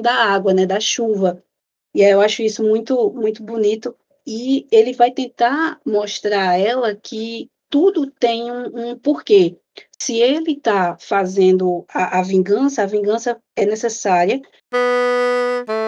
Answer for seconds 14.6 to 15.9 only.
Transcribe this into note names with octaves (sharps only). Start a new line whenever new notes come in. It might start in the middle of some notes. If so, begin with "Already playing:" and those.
B3
A3